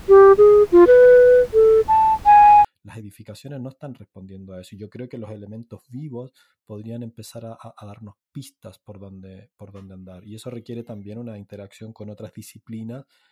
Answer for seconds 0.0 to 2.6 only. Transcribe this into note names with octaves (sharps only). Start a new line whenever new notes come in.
G4
G#4
F4
B4
A4
A5
G#5